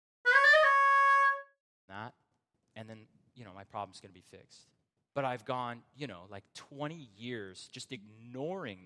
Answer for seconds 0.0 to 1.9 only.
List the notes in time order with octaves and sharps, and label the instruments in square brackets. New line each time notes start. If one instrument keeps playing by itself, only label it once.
[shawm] B4
C#5
D5
D#5
C#5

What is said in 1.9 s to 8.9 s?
that. And then, you know, my problem's going to be fixed. But I've gone, you know, like 20 years just ignoring